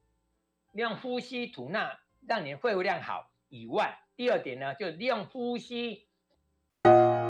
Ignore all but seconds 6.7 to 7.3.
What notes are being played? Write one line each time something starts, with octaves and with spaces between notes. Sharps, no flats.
A#2 D#5 F#5